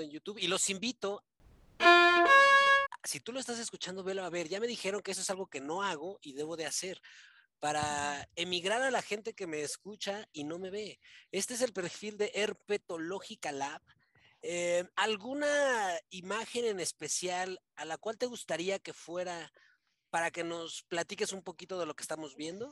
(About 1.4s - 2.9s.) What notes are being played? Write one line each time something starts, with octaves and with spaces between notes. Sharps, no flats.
F4
C#5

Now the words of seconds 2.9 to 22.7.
si tú lo estás escuchando, velo a ver. Ya me dijeron que eso es algo que no hago y debo de hacer para emigrar a la gente que me escucha y no me ve. Este es el perfil de Herpetológica Lab. Eh, ¿Alguna imagen en especial a la cual te gustaría que fuera para que nos platiques un poquito de lo que estamos viendo.